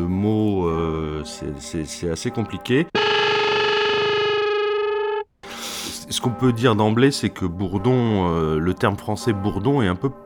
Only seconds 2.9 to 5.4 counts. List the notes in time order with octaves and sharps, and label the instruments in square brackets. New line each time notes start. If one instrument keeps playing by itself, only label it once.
[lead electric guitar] G#4 A4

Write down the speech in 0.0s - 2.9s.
mots. c'est assez compliqué.